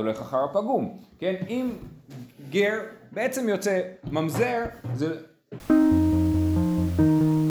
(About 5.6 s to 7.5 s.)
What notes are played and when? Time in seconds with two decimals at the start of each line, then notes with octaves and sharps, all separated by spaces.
5.70 C4 D#4
5.91 F2
6.12 F2
6.34 F2
6.56 F3
6.78 F2
6.99 D#3 D#4
7.21 D#3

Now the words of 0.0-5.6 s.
הולך אחר הפגום, כן? אם גר בעצם יוצא ממזר, זה,